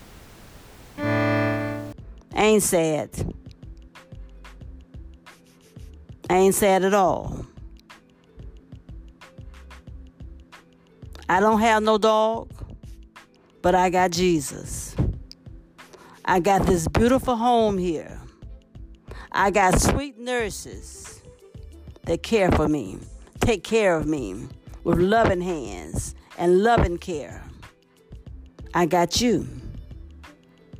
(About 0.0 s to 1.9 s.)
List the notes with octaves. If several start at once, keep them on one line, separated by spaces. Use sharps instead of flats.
A2 D4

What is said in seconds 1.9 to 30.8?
I ain't sad. I ain't sad at all. I don't have no dog, but I got Jesus. I got this beautiful home here. I got sweet nurses that care for me, take care of me with loving hands and loving care. I got you.